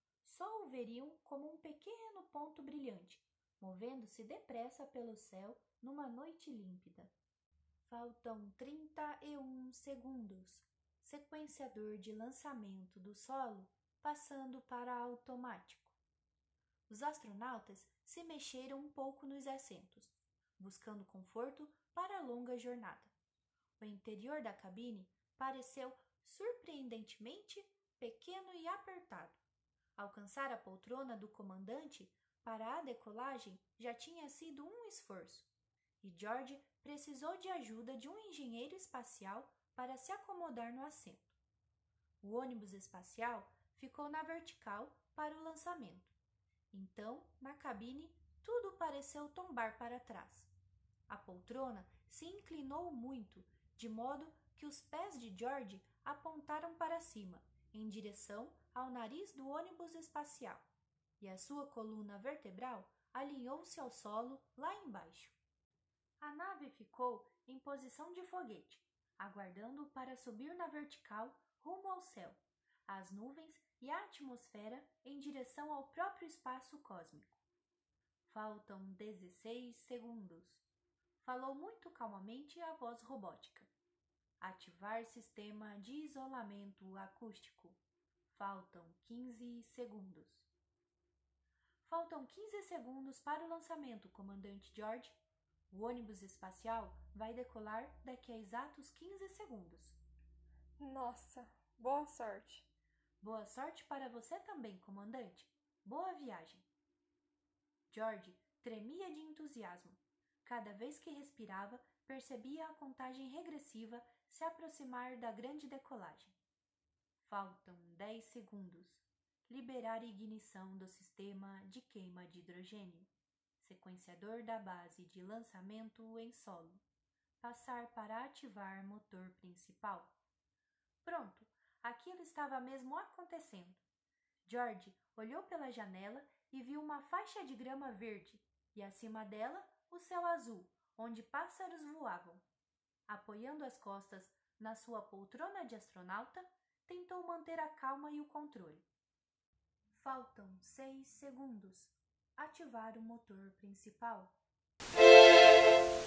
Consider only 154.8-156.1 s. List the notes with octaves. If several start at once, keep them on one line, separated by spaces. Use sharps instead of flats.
F4 A4 C5 E5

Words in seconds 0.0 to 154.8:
só o veriam como um pequeno ponto brilhante, movendo-se depressa pelo céu numa noite límpida. Faltam 31 segundos. Sequenciador de lançamento do solo passando para automático. Os astronautas se mexeram um pouco nos assentos, buscando conforto para a longa jornada. O interior da cabine pareceu surpreendentemente pequeno e apertado. Alcançar a poltrona do comandante para a decolagem já tinha sido um esforço, e George precisou de ajuda de um engenheiro espacial para se acomodar no assento. O ônibus espacial ficou na vertical para o lançamento. Então, na cabine, tudo pareceu tombar para trás. A poltrona se inclinou muito, de modo que os pés de George apontaram para cima, em direção ao nariz do ônibus espacial, e a sua coluna vertebral alinhou-se ao solo lá embaixo. A nave ficou em posição de foguete, aguardando para subir na vertical rumo ao céu. As nuvens e a atmosfera em direção ao próprio espaço cósmico. Faltam 16 segundos. Falou muito calmamente a voz robótica. Ativar sistema de isolamento acústico. Faltam 15 segundos. Faltam 15 segundos para o lançamento, comandante George. O ônibus espacial vai decolar daqui a exatos 15 segundos. Nossa, boa sorte! Boa sorte para você também, comandante. Boa viagem. George tremia de entusiasmo. Cada vez que respirava, percebia a contagem regressiva se aproximar da grande decolagem. Faltam dez segundos. Liberar ignição do sistema de queima de hidrogênio. Sequenciador da base de lançamento em solo. Passar para ativar motor principal. Pronto! Aquilo estava mesmo acontecendo. George olhou pela janela e viu uma faixa de grama verde e acima dela o céu azul, onde pássaros voavam. Apoiando as costas na sua poltrona de astronauta, tentou manter a calma e o controle. Faltam seis segundos. Ativar o motor principal.